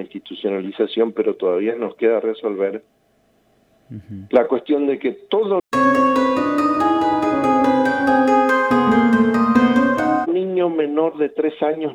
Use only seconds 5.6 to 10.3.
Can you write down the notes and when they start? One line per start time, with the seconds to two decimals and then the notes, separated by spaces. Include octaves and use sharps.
5.73 C4 C#5
5.85 C#4
5.95 C4 C#5
6.16 C4 B4
6.37 D4 D#5
6.58 D#4 D#5
6.75 D#4
6.80 E4 G#4
7.01 D#4 B4
7.11 D#4
7.22 D#4 G#4
7.32 C#4
7.43 C4 G#4
7.60 C#4
7.64 C4 B4
7.85 C#4 G5
7.98 C#4
8.07 C4 G#4
8.27 G#4
8.49 C5
8.71 B3 G#4
8.87 A3
8.91 A#3 C5
9.13 A3 C5
9.34 A#3 D#5
9.55 B3 C5
9.76 C#4 C5
9.97 D#4 F#5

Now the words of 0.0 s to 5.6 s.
institucionalización, pero todavía nos queda resolver la cuestión de que todo